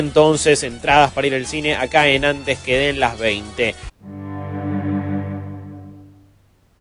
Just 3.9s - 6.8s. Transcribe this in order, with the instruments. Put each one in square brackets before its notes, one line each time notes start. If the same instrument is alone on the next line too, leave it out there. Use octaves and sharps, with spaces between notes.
[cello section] G2 D3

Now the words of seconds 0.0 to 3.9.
entonces entradas para ir al cine acá en antes que den las 20.